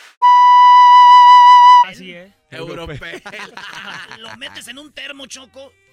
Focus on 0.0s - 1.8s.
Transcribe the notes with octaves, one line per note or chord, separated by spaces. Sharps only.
B5